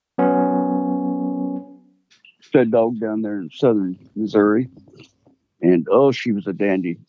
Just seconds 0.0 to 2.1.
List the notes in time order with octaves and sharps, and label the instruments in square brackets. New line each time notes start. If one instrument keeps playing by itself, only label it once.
[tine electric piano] F#3 B3 C#4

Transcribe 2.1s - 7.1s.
stud dog down there in southern Missouri. And oh, she was a dandy.